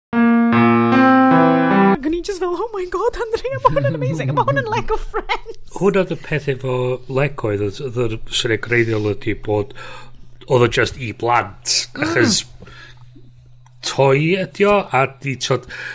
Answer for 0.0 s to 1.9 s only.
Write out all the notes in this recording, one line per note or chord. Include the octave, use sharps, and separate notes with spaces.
A#3
A#2
C4
E3
G3